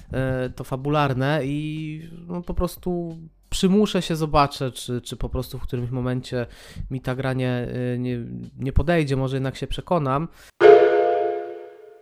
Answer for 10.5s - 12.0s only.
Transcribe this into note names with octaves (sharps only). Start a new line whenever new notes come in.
F4 G#4 A4 B4 D#5 F5